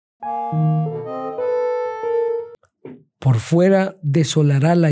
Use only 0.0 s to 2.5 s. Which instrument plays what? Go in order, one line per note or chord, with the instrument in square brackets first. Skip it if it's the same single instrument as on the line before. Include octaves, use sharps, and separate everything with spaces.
[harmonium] A#3 [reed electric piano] G#5
[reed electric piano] D#3
[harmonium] B2 [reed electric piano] A4
[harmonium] C4 D#5
[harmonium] A4 [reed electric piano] B4
[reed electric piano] A#4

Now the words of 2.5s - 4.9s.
Por fuera desolará la